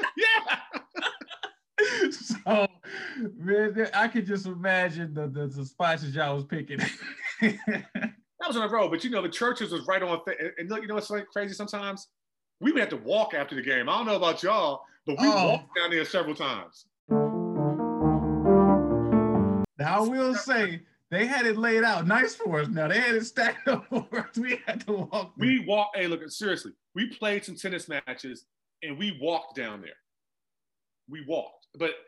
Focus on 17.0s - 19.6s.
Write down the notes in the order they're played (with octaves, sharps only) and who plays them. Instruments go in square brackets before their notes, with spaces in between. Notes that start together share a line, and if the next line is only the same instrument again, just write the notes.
[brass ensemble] D3 [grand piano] A3
[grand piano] F3
[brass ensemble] D3 [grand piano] D#4
[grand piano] A#3
[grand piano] D2 [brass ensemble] D#3
[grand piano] D#3
[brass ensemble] G3 [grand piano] F4
[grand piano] D4
A#2
A3
G2